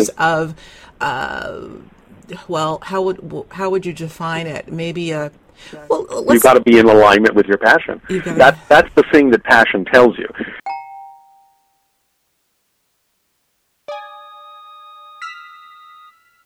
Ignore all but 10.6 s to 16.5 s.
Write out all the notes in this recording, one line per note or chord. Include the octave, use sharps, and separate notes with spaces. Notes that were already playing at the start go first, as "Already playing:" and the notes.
G5 A#5
D5 G#5 D#6
E6 F6 B6